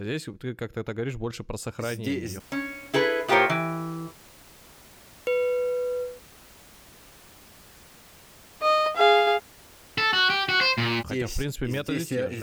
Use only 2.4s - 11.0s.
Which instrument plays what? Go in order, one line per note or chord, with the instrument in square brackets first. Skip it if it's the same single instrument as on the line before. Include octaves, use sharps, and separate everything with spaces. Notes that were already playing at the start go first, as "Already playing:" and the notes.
[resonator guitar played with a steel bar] C#4
E4 G#4 A4 B4
A2 F4 G4 A#4 C5 C#5
E3
[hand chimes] B4
[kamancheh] D#5
G#4 F5
[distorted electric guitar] A4
F#4
G4
F#4
C5
A#2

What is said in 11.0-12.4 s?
Хотя, в принципе, методы здесь, те же.